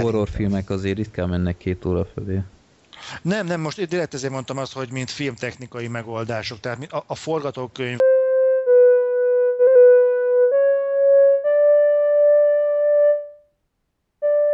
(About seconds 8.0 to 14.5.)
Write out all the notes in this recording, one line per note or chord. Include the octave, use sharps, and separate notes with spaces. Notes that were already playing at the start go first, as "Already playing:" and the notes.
Already playing: C5
B4
B4
C5
B4
C#5
D5
D5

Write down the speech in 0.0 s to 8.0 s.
horrorfilmek azért ritkán mennek két óra felé. Nem, nem, most direkt ezért mondtam azt, hogy mint filmtechnikai megoldások, tehát a, a forgatókönyv,